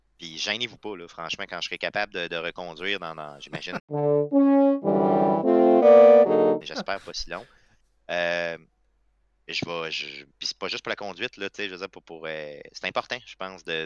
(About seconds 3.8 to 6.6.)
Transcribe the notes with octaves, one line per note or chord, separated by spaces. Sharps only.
D3
C#4
F#2 D3 E3 G3
A3 C4 F4
A#3 B3 A#4 D5
D3 F#3 A#3 D#4 G#4 A4